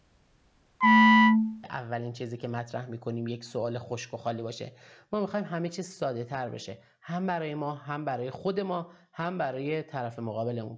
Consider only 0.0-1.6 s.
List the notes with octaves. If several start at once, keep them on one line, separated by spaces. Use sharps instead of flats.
A3 B5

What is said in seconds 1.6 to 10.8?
اولین چیزی که مطرح می‌کنیم یک سوال خشک و خالی باشه. ما می‌خوایم همه چیز ساده تر بشه. هم برای ما هم برای خود ما هم برای طرف مقابلمون.